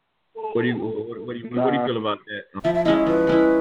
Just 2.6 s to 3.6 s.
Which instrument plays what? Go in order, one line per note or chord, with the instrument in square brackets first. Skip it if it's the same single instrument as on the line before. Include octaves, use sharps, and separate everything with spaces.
[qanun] F3 [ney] E5
[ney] E5
[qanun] G#3 C#4 E4 [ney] D#5
[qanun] F3 [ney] B4
[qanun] G#3 C#4 E4